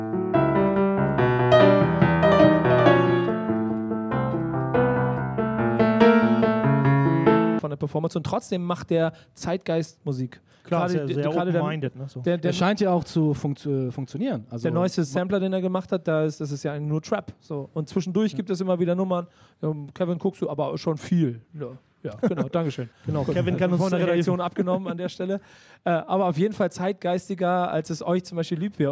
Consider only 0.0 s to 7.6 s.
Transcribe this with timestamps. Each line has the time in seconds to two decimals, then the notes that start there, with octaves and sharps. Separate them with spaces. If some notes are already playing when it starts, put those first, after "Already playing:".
Already playing: A2
0.13 F#3
0.34 C#2 E4 E5
0.55 G3
0.76 G3
0.97 C#2
1.18 B2
1.39 B2
1.52 D#5
1.60 G3 D4 D5
1.81 E2
2.02 E2
2.23 G3 D#5
2.32 D5
2.39 E2 D#4 D#5
2.65 B2
2.70 D#5
2.78 D5
2.86 F3 C#4 C#5
3.07 F3
3.28 A3
3.48 A2
3.70 A2
3.91 A3
4.11 C2 C4 C5
4.33 E3
4.53 C3
4.74 C2 B3 B4
4.96 C2
5.17 C2
5.38 A3
5.58 A#2
5.79 A3
6.00 A3 A#3 A#4
6.22 A#2
6.42 A3
6.64 C#3
6.85 C#3
7.05 E3
7.26 E3 A3 A4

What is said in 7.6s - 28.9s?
von der Performance und trotzdem macht der Zeitgeist Musik. Klar, Gerade sehr, sehr gerade der-. Ne, so. Der, Der der, scheint ja auch zu funkt äh, funktionieren. Also, der neueste Sampler, den er gemacht hat, da ist, das ist ja nur Trap. So. Und zwischendurch gibt es immer wieder Nummern. Kevin, guckst du, aber schon viel. Ja, ja genau, Dankeschein. Genau, Kevin kann uns von der. Redaktion abgenommen an der Stelle. Äh, aber auf jeden Fall zeitgeistiger, als es euch zum Beispiel lieb wäre.